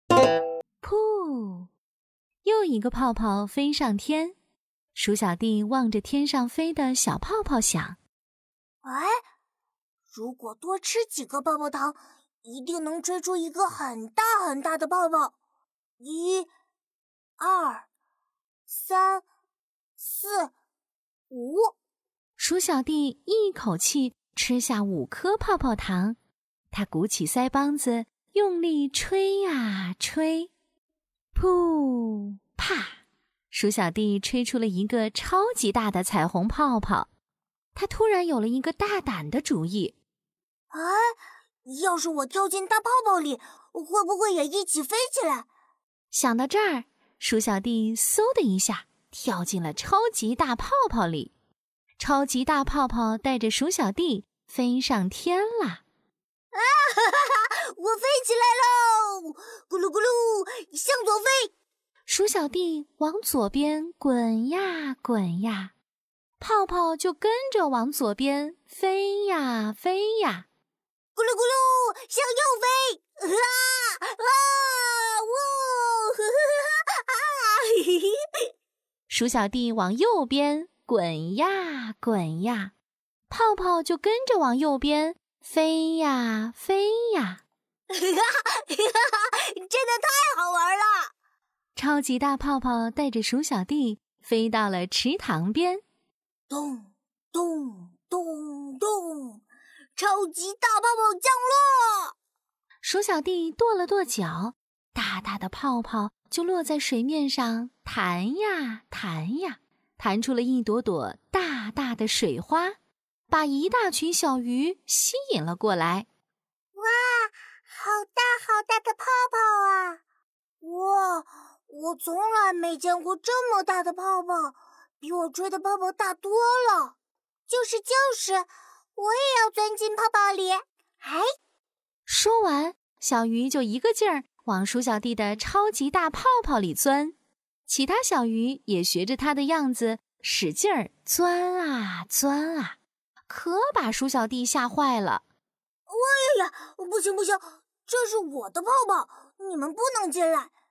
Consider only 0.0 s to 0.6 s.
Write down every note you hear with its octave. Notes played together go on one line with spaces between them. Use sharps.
F4
C4
E3